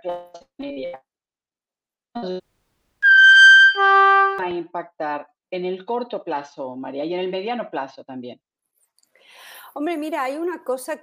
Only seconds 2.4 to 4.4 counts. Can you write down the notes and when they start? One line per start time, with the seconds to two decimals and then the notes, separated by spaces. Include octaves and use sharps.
3.05 G6
3.77 G4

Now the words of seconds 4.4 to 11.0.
va a impactar en el corto plazo, María, y en el mediano plazo también. Hombre, mira, hay una cosa